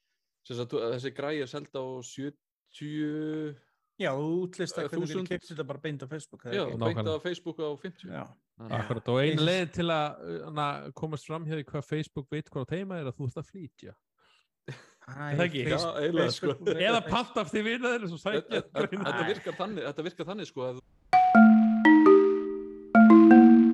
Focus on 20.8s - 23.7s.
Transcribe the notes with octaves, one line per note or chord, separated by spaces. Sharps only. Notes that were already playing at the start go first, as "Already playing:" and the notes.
F#5
A3
D#4
G4
A3
E4
A#3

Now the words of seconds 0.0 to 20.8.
sem sagt, þessi græi er selda á 70 já, þú útlista Eh, hvernig þú kemst þetta bara beint á Facebook Já, beint á Facebook á 50 já, Akkurat, og einu leið til að hana, komast fram hér í hvað Facebook veit hvað á teima er að þú ert að flýtja Æ, það ekki? Já, eiginlega, sko. Eða panta af því vinna þeir svo Þetta virkar þannig, þetta virkar þannig sko að